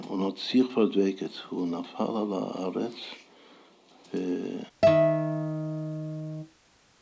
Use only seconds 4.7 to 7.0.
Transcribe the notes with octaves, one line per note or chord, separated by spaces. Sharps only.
D#3 E5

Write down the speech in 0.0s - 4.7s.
הוא נוציא כבר דבקת, הוא נפל על הארץ ו...